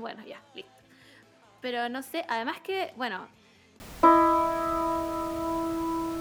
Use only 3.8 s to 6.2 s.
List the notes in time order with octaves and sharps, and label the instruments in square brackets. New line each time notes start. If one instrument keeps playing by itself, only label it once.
[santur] E4 D#5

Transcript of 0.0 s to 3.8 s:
Bueno, ya, listo. Pero no sé, además que, bueno,